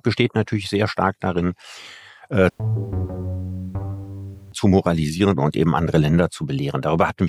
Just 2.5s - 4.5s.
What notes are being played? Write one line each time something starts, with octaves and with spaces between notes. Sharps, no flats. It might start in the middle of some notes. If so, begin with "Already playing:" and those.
A2
G2
F#2
F#2
G2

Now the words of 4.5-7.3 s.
zu moralisieren und eben andere Länder zu belehren. Darüber hatten